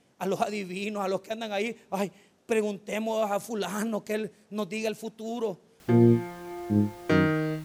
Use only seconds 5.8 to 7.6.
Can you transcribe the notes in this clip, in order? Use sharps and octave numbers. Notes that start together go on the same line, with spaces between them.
A#2 F3
G#2
F#2 D#3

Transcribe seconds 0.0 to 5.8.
a los adivinos, a los que andan ahí. Ay, preguntemos a fulano que él nos diga el futuro.